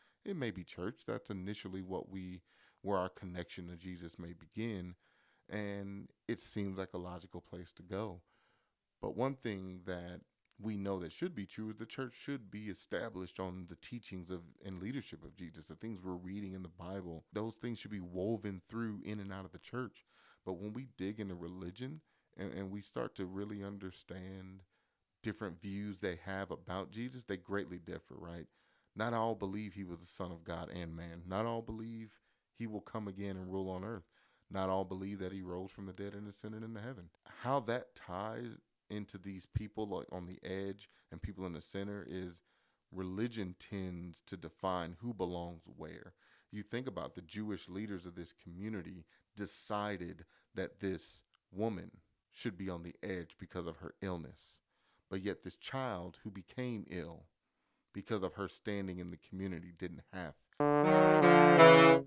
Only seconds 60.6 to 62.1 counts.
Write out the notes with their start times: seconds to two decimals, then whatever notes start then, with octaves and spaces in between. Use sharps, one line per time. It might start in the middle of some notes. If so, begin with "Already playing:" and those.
Already playing: D3
60.84 D#3 F#3
61.21 D3 F3
61.57 C#3 E3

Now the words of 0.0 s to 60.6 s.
It may be church. That's initially what we where our connection to jesus may begin. And it seems like a logical place to go. But one thing that we know that should be true is the church should be established on the teachings of and leadership of Jesus, the things we're reading in the Bible. Those things should be woven through in and out of the church. But when we dig into religion, and, and we start to really understand different views they have about Jesus, they greatly differ, right? Not all believe he was the Son of God and man. Not all believe he will come again and rule on earth. Not all believe that he rose from the dead and ascended into heaven. How that ties into these people like on the edge and people in the center is religion tends to define who belongs where. You think about the Jewish leaders of this community decided that this woman should be on the edge because of her illness. But yet, this child who became ill because of her standing in the community didn't have